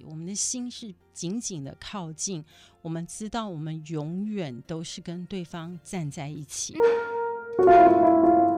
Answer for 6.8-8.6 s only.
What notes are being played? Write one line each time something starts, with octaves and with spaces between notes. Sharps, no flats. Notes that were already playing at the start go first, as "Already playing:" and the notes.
Already playing: A#4
F#4
F4
E4
F4
E4
F4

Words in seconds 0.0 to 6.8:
我们的心是紧紧的靠近，我们知道我们永远都是跟对方站在一起的。